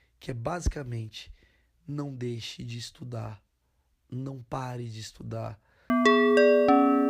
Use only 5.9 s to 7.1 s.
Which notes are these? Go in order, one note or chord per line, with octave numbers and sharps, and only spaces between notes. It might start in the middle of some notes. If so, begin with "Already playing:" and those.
Already playing: B3
G#4
D5
C#4